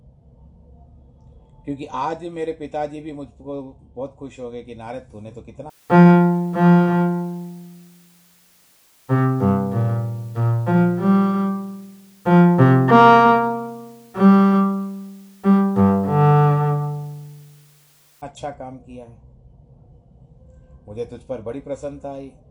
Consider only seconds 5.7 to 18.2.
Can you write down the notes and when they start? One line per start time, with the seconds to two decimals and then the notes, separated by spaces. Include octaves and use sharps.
5.90 F3
6.55 F3
9.09 C3
9.40 G2
9.72 A#2
10.35 A#2
10.67 F3
10.99 G3
12.26 F3
12.58 C3
12.89 A#3
14.16 G3
15.44 G3
15.76 G2
16.07 D3